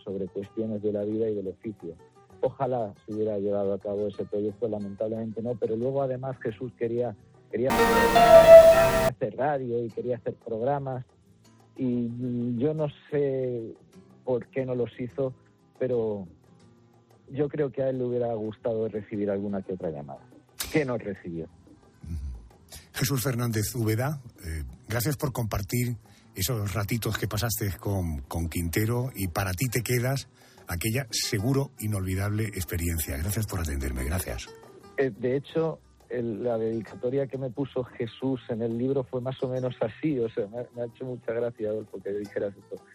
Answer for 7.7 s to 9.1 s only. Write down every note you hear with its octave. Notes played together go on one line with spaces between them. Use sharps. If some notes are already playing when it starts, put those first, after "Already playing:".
Already playing: A2 G3 A#3
A#4
A#4
C5
E2 E3 A#3 F5
E5
D5
E5
C3 G3 A#3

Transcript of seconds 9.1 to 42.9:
hacer radio y quería hacer programas y yo no sé por qué no los hizo, pero yo creo que a él le hubiera gustado recibir alguna que otra llamada, que no recibió. Jesús Fernández Úbeda, eh, gracias por compartir esos ratitos que pasaste con, con Quintero y para ti te quedas aquella seguro inolvidable experiencia. Gracias por atenderme, gracias. Eh, de hecho, la dedicatoria que me puso Jesús en el libro fue más o menos así, o sea, me, ha hecho mucha gracia, Adolfo, que dijeras esto.